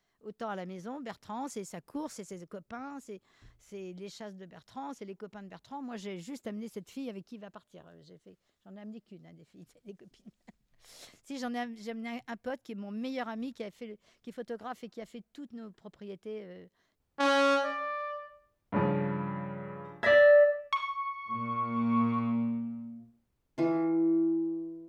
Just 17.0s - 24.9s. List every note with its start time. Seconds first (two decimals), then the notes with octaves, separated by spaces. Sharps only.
17.20 C#4
17.64 D5
18.72 G2 C#3 F3
20.03 D5 E5 G#6 A#6 B6
20.73 C#6
21.29 A#2
23.58 E3 F4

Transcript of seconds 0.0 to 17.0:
Autant à la maison, Bertrand, c'est sa course, c'est ses copains, c'est les chasses de Bertrand, c'est les copains de Bertrand. Moi, j'ai juste amené cette fille avec qui il va partir. Euh, j'en ai amené qu'une, hein, des filles, des copines. si j'en ai, j'ai amené un, pote qui est mon meilleur ami, qui a fait, qui est photographe et qui a fait toutes nos propriétés euh,